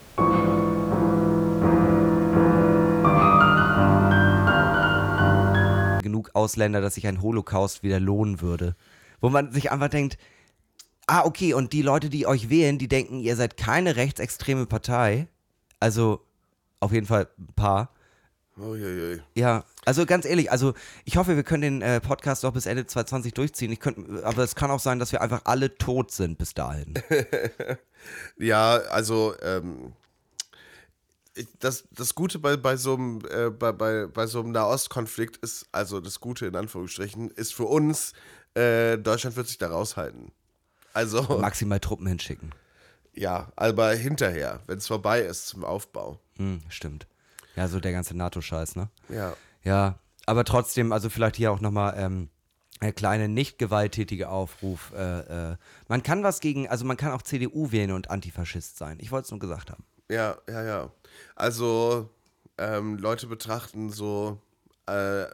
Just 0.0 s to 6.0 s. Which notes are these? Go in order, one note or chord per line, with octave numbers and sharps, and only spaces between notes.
A#1 G#2 E3 C#6
A#1 G#2 E3
A#1 G#2 E3
A#1 G#2 E3
G1 G2 D#3 D6
D#6
F6
F#6
G1 G2 D#3
G6
G1 G2 D#3 F6
F#6
F6
G1 G2 D#3 F#6
G#6